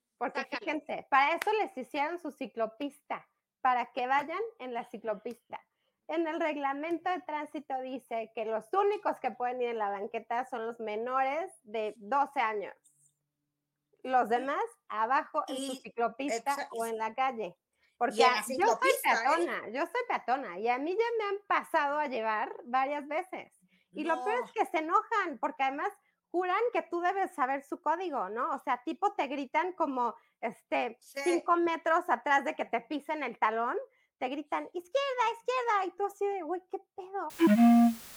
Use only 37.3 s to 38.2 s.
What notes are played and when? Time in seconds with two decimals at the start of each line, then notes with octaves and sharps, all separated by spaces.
37.40 E4
37.48 G#3
37.57 A#3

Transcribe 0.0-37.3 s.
Porque fíjense, para eso les hicieron su ciclopista, para que vayan en la ciclopista en el reglamento de tránsito dice que los únicos que pueden ir en la banqueta son los menores de 12 años. Los demás abajo en su ciclopista o en la calle. Porque yo soy ¿eh? peatona, yo soy peatona y a mí ya me han pasado a llevar varias veces. Y lo peor es que se enojan porque además juran que tú debes saber su código, ¿no? O sea, tipo te gritan como este cinco metros atrás de que te pisen el talón te gritan, izquierda, izquierda, y tú así de, güey, ¿qué pedo?